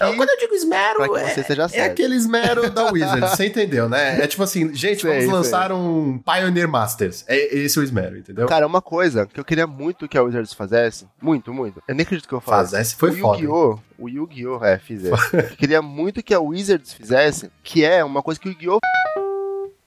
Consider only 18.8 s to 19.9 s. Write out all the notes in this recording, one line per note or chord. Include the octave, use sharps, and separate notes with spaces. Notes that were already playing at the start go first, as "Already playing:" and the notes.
F#5
F#5
D#5
G4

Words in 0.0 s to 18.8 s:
Então, quando eu digo esmero, pra que é, é aquele esmero da Wizards, você entendeu, né? É tipo assim, gente, sei, vamos lançar sei. um Pioneer Masters. É esse o esmero, entendeu? Cara, uma coisa que eu queria muito que a Wizards fizesse, muito, muito. Eu nem acredito que eu faça. Fazesse foi o foda. Yu-Gi-Oh! O Yu-Gi-Oh! é, fizesse. queria muito que a Wizards fizesse, que é uma coisa que o Yu-Gi-Oh!